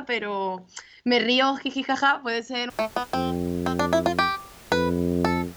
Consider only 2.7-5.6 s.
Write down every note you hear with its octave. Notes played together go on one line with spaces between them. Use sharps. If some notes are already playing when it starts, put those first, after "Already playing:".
A3
B3
F2 C4
C4
D4
E4
F4
G4
F2 B4
A4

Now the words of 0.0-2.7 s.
pero me río, jiji, jaja, puede ser